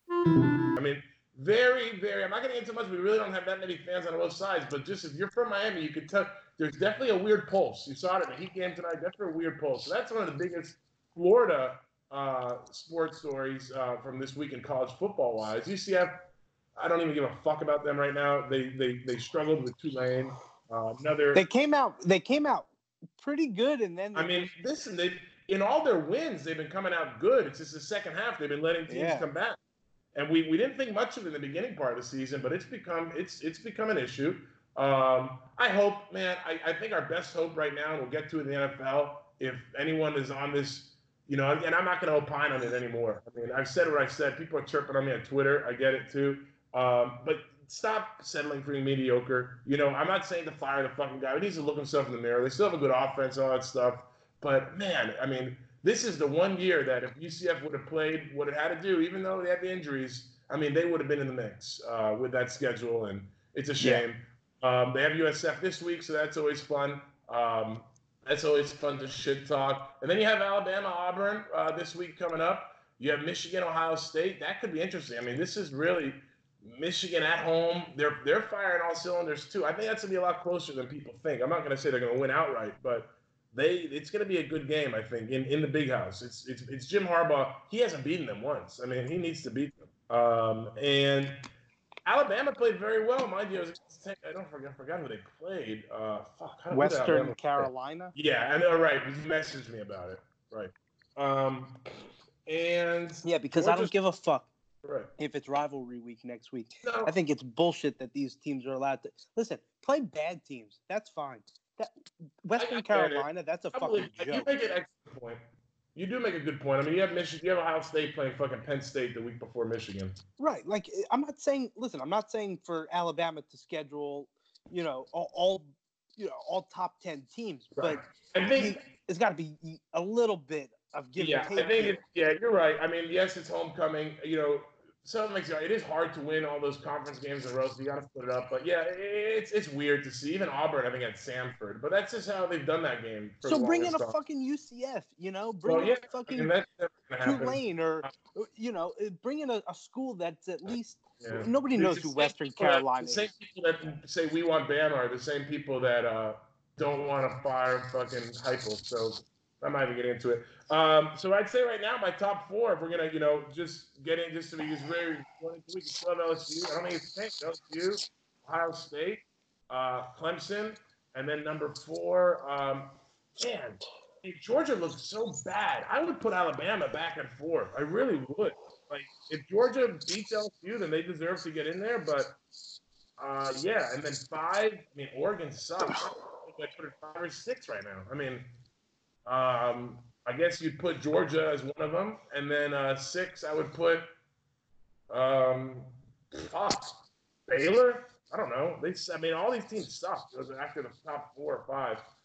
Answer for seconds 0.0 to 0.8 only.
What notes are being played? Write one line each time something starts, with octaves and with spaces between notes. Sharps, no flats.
F4
E3 E4
C3
D4
E4